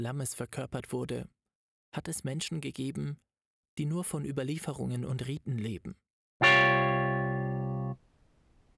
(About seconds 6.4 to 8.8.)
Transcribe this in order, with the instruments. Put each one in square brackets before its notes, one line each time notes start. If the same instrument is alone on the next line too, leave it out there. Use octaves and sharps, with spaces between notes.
[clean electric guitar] C2 F4 G4 C#5